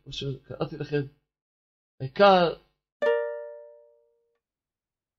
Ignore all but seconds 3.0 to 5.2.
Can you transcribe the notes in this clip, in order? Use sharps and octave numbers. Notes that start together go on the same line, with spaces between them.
A#4 D5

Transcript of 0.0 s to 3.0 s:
כמו שקראתי לכם העיקר